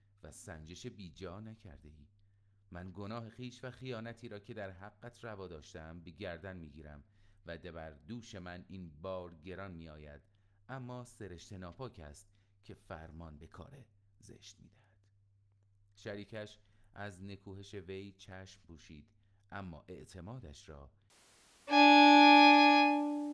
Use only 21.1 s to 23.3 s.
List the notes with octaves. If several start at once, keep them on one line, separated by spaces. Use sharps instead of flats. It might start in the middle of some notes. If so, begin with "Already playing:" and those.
D4 G#5